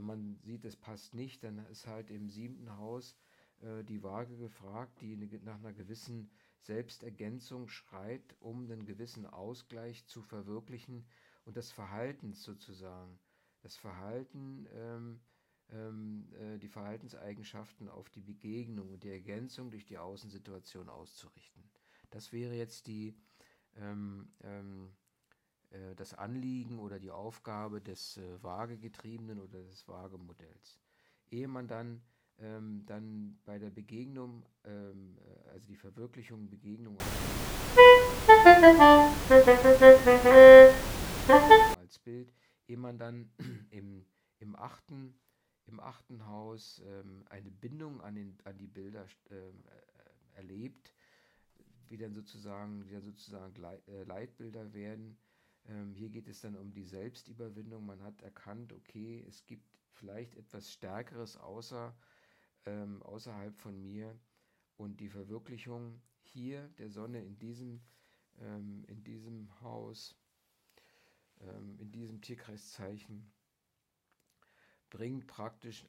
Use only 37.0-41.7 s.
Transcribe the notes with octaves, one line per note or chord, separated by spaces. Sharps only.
B4
A4
F4
E4
D4
C4
B3
C4
C4
B3
B3
C4
C4
D4
A4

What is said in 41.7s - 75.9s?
als Bild, ehe man dann im, im achten im achten Haus ähm, eine Bindung an, den, an die Bilder ähm, äh, erlebt, wie dann sozusagen, wie dann sozusagen äh, Leitbilder werden. Ähm, hier geht es dann um die Selbstüberwindung. Man hat erkannt, okay, es gibt vielleicht etwas Stärkeres außer, ähm, außerhalb von mir und die Verwirklichung hier der Sonne in diesem, ähm, in diesem Haus, ähm, in diesem Tierkreiszeichen bringt praktisch